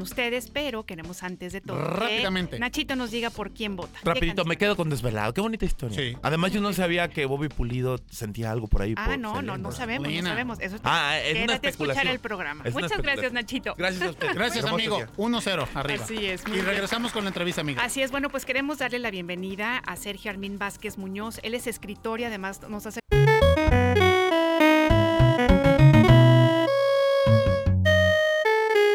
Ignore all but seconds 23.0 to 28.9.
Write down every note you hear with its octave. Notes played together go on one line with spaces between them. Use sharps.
C#3 G#4
A4
E2 C#5
D#4
E2
F#2 B3
G#4
F#4
E4
D#4
G#2 E4
B2
B3
F#3 C#4
E3 C#4
C#3 D#4
A2 D#4
F#4
B2 E4
C#5
A2
F#2
F#2
D#5
A4
A4
G#4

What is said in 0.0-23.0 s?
ustedes, pero queremos antes de todo que Rápidamente. Nachito nos diga por quién vota. ¿Qué Rapidito, me quedo con Desvelado. Qué bonita historia. Sí. Además, yo no sabía que Bobby Pulido sentía algo por ahí. Ah, por no, no, no sabemos, no sabemos. Eso Ah, es una escuchar especulación. el programa. Es Muchas gracias. Nachito. Gracias a usted. Gracias, amigo. día. 1-0 arriba. Así es, Y bien. regresamos con la entrevista, amigo. Así es, bueno, pues queremos darle la bienvenida a Sergio Armín Vázquez Muñoz. Él es escritor y además nos hace